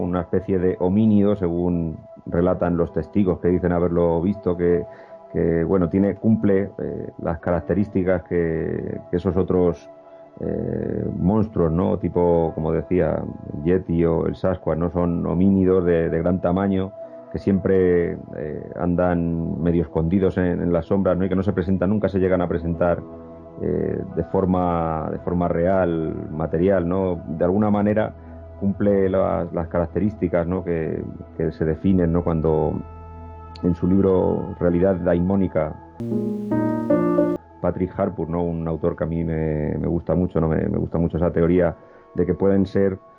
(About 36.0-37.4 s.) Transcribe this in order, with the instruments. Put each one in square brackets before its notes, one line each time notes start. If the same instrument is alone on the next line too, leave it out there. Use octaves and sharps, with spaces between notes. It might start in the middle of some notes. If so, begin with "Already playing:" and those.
Already playing: [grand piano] A#2
G#3
A#2 D#4
F3 D4
D4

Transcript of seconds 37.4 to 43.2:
Patrick Harpur, ¿no? un autor que a mí me, gusta mucho, ¿no? Me, gusta mucho esa teoría de que pueden ser